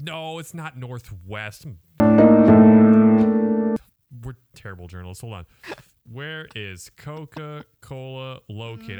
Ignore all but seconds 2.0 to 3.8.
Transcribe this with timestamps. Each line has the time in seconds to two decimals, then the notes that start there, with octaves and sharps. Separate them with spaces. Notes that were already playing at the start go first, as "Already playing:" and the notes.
Already playing: A2 D4
2.18 A#3 D#4
2.48 A2 A3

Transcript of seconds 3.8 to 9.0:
We're terrible journalists. Hold on. Where is Coca Cola located?